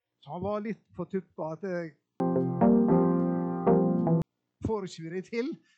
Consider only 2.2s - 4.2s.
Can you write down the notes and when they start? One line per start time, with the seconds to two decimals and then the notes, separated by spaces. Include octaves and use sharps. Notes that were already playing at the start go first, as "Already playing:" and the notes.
Already playing: F3 C4 G4 C5
2.36 C3
2.61 G3 A#3
2.88 F3 C4 G4 C5
3.67 F3 G3 A#3 C4 G4 C5
4.07 E3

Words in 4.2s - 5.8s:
får ikke vi det til.